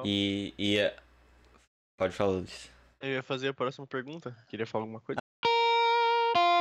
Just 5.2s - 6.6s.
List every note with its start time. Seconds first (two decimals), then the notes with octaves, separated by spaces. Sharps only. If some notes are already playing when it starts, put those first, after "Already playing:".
5.45 A#4
6.35 F4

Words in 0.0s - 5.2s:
E, e pode falar, Luiz. Eu ia fazer a próxima pergunta. Queria falar alguma coisa?